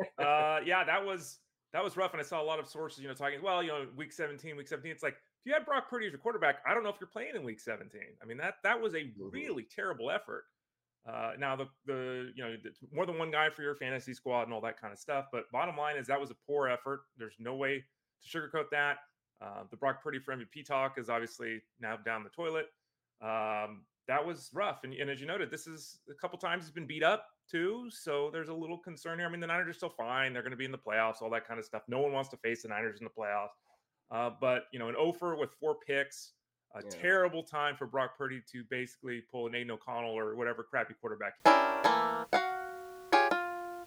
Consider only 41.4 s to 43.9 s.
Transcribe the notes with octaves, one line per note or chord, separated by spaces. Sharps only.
C#4 D4 E4 G4 A#4
E3 A3 A#3
F#4 F5 F#5
F4 G4 G#4 C#5
F4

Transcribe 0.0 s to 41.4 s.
Uh, yeah, that was that was rough. And I saw a lot of sources, you know, talking. Well, you know, week 17, week 17. It's like if you had Brock Purdy as your quarterback, I don't know if you're playing in week 17. I mean that that was a Mhm. really terrible effort. Uh, now the the you know the, more than one guy for your fantasy squad and all that kind of stuff. But bottom line is that was a poor effort. There's no way to sugarcoat that. Uh, the Brock Purdy for MVP talk is obviously now down the toilet. Um, that was rough. And, and as you noted, this is a couple times he's been beat up too. So there's a little concern here. I mean, the Niners are still fine. They're going to be in the playoffs, all that kind of stuff. No one wants to face the Niners in the playoffs. Uh, but, you know, an offer with four picks, a Yeah. terrible time for Brock Purdy to basically pull an Aidan O'Connell or whatever crappy quarterback